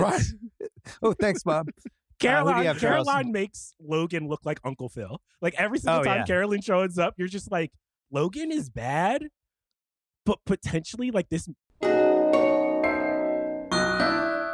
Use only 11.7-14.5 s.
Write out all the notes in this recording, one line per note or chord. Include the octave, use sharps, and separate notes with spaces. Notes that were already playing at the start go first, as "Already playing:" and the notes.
F#2 B2 D#4 F#4 G#4
C#5
C5 E5 C7
B1 C#6 D#6 F#6
D4 E4 G6